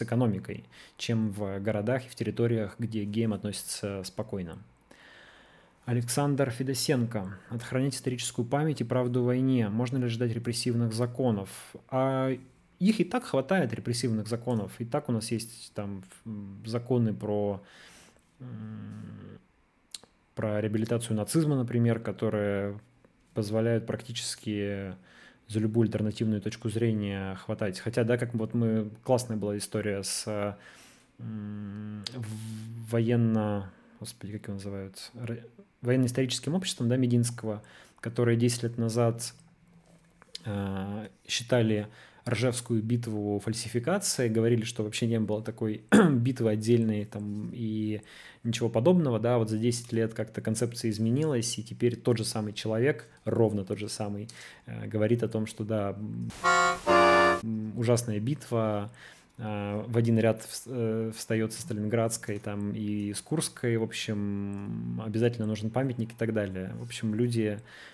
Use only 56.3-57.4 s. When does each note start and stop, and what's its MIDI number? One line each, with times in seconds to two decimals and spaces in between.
56.44 56.70 53
56.44 56.70 65
56.44 56.70 66
56.87 57.34 42
56.87 57.31 62
56.87 57.34 65
56.87 57.34 68
56.87 57.37 74
56.87 57.31 82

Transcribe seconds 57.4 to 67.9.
ужасная битва, э, в один ряд э, встает со Сталинградской там, и с Курской, в общем, обязательно нужен памятник и так далее. В общем, люди